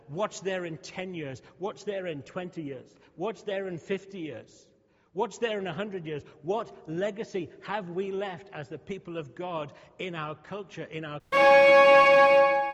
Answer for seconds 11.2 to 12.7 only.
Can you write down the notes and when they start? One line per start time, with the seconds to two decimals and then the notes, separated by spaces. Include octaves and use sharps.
11.33 C#5 G#5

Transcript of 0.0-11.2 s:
What's there in 10 years? What's there in 20 years? What's there in 50 years? What's there in 100 years? What legacy have we left as the people of God in our culture, in our